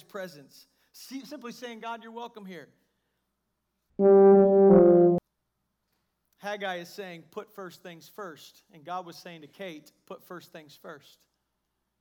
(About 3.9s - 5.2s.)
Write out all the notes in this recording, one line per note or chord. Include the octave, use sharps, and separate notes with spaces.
G3
G3
F3